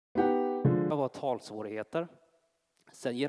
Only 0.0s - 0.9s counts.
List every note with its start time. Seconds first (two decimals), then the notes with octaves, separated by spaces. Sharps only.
0.15 B3 D#4 G4 F#5
0.65 D3 F3 G#3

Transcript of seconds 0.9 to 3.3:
och har talsvårigheter. Sen ger